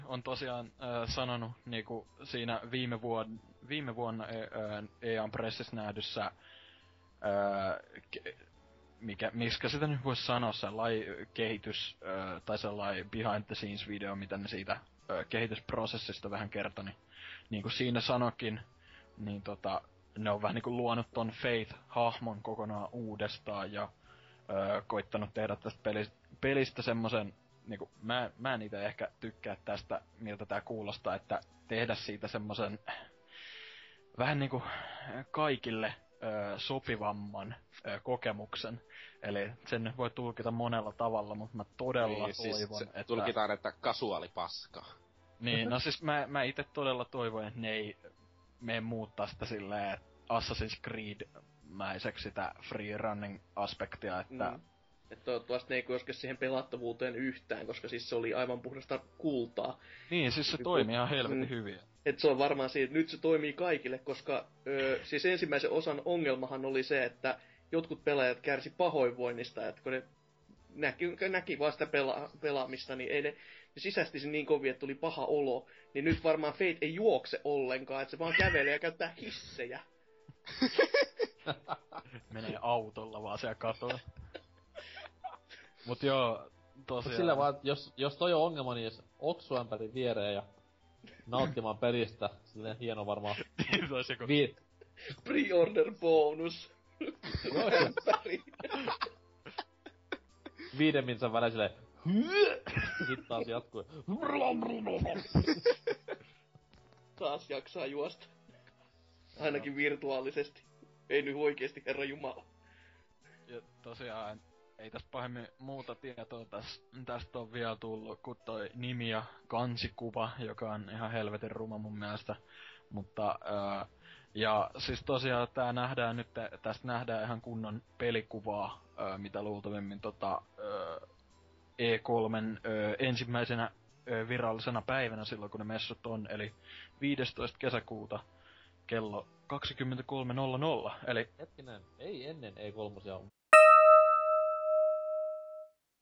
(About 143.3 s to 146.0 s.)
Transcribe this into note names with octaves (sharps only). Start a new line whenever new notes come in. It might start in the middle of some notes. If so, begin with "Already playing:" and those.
D#5 E6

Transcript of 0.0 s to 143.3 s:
on tosiaan äh, sanonut niinku siinä viime, vuod- viime vuonna e- äh, EAN Pressissä nähdyssä, äh, ke- mikä, miskä sitä nyt voisi sanoa, sellainen kehitys, äh, tai sellainen behind the scenes video, mitä ne siitä äh, kehitysprosessista vähän kertoi, niin, niin kuin siinä sanokin, niin tota, ne on vähän niinku luonut ton Faith-hahmon kokonaan uudestaan ja öö, koittanut tehdä tästä pelistä, pelistä semmosen, niinku, mä, mä en itse ehkä tykkää tästä, miltä tää kuulostaa, että tehdä siitä semmosen vähän niinku kaikille öö, sopivamman öö, kokemuksen. Eli sen voi tulkita monella tavalla, mutta mä todella Niin, siis toivon, että... Tulkitaan, että kasuaali paska. Niin, no siis mä, mä itse todella toivon, että ne ei mene muuttaa sitä silleen Assassin's Creed-mäiseksi sitä free running aspektia, että Mm. Että toivottavasti ne ei koske siihen pelattavuuteen yhtään, koska siis se oli aivan puhdasta kultaa. niin, siis se toimii ihan helvetin Mm. hyvin. Et se on varmaan siitä, nyt se toimii kaikille, koska ö, siis ensimmäisen osan ongelmahan oli se, että jotkut pelaajat kärsi pahoinvoinnista, että kun ne näki, näki vaan sitä pela, pelaamista, niin ei ne, ne sisästi sen niin kovin, että tuli paha olo. Niin nyt varmaan Fate ei juokse ollenkaan, että se vaan kävelee ja käyttää hissejä. Menee autolla vaan siellä katolla. Mut joo, Mut tosiaan... sillä vaan, jos, jos toi on ongelma, niin jos oksuämpärin viereen ja nauttimaan pelistä, silleen hieno varmaan se olisi joku... vi- Pre-order bonus. Joo, Ämpäri. viiden minsan välein silleen, Sitten taas jatkuu. Taas jaksaa juosta. Ainakin virtuaalisesti. Ei nyt oikeesti, herra Jumala. Ja tosiaan, ei tässä pahemmin muuta tietoa täs, tästä on vielä tullut, kuin toi nimi ja kansikuva, joka on ihan helvetin ruma mun mielestä. Mutta, ää, ja siis tosiaan tää nähdään nyt, tästä nähdään ihan kunnon pelikuvaa, ää, mitä luultavimmin tota, ää, E3 ää, ensimmäisenä ää, virallisena päivänä silloin, kun ne messut on, eli 15. kesäkuuta kello 23.00, eli... Hetkinen, ei ennen E3